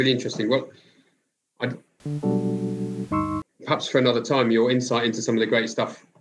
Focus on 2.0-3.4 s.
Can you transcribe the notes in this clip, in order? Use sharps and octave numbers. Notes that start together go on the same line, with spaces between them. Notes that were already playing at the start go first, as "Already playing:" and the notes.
D3
B2 F#3 G3 D4 F#4 A4
D2 G2 D#4 C6 C#6 E6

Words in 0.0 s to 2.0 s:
Really interesting. Well, I'd,